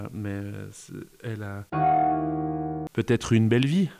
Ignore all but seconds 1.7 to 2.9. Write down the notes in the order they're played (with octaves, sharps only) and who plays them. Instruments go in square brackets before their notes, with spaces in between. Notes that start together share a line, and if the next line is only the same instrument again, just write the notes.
[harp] D#2 E4 F5 F#5 C#6 D#7